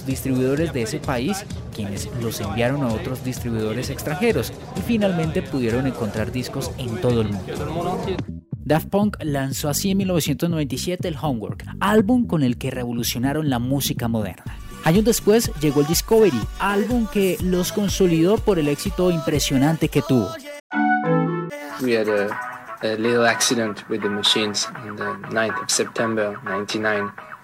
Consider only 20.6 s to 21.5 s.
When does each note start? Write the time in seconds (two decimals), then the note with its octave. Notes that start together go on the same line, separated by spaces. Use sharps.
20.72 A3 D4 F#5 A5
21.04 E3 C4 C#4 D#4 A4 B4
21.25 F4 F#4 A4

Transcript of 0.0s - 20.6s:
distribuidores de ese país, quienes los enviaron a otros distribuidores extranjeros y finalmente pudieron encontrar discos en todo el mundo. Daft Punk lanzó así en 1997 el Homework, álbum con el que revolucionaron la música moderna. Años después llegó el Discovery, álbum que los consolidó por el éxito impresionante que tuvo.